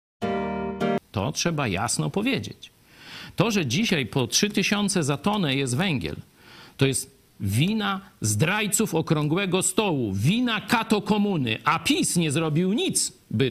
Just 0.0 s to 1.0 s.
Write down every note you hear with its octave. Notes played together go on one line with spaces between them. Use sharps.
D#2 D#3 G3 A#3
D#3 G3 A#3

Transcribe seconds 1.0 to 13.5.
To trzeba jasno powiedzieć. To, że dzisiaj po 3000 za tonę jest węgiel, to jest wina zdrajców okrągłego stołu, wina kato komuny, a PiS nie zrobił nic, by